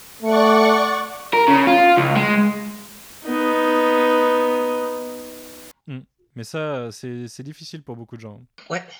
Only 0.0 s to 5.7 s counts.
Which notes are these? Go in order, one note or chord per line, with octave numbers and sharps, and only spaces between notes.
A3 D5 F#5 C#6
A#4
C#3
F4
C#2
G#3
B3 D#4